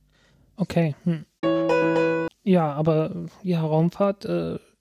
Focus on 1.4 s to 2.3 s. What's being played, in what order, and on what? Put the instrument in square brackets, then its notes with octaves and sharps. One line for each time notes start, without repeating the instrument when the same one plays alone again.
[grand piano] E3 [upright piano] C#5
[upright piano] B4
[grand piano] E3
[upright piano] B4